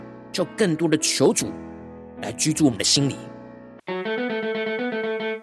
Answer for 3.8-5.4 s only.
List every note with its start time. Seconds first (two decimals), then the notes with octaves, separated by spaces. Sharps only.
3.88 F#3
4.05 A3
4.18 B3
4.30 A3
4.43 A3
4.55 A3
4.66 A3
4.79 B3
4.92 A3
5.04 A3
5.20 A3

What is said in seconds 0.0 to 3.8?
就更多的求主来居住我们的心里，